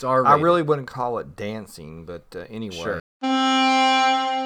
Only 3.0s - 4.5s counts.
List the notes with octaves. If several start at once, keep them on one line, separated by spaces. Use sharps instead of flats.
C4